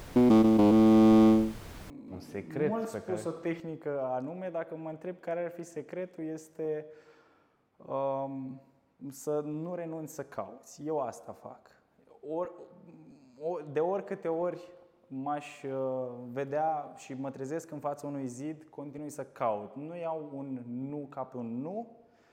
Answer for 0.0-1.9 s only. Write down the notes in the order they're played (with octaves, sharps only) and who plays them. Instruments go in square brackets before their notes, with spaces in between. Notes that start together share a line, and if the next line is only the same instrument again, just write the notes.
[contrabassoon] B2
A2
A2
G#2
A2